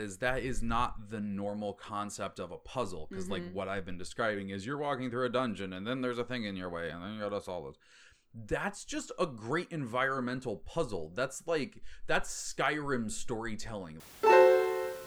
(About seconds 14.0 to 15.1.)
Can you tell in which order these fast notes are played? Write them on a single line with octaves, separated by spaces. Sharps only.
A4 A5 F#4 C5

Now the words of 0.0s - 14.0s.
is that is not the normal concept of a puzzle because, like, Mhm. what I've been describing is you're walking through a dungeon and then there's a thing in your way and then you gotta solve it. That's just a great environmental puzzle. That's like that's Skyrim storytelling,